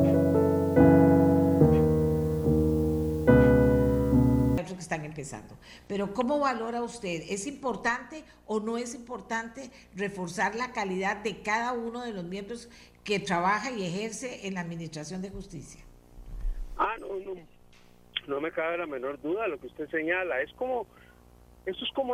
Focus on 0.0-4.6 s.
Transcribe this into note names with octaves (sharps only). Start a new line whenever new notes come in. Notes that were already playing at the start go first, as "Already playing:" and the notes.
Already playing: F#2 C#3 E3 C#5
B4
A4
F#2 C#3 E3 B4
D#2 D#3
D#2 D#3
C#2 B2 B4
C#2 B2